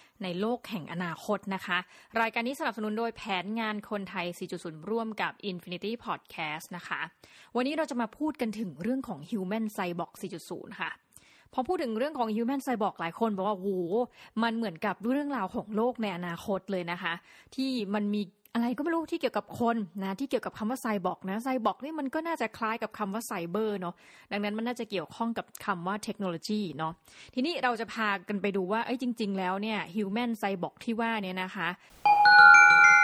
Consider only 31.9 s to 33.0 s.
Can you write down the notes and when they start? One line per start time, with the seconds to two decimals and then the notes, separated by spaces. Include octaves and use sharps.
32.05 G#5
32.25 F#6
32.39 F6
32.54 D7
32.70 F6
32.84 C7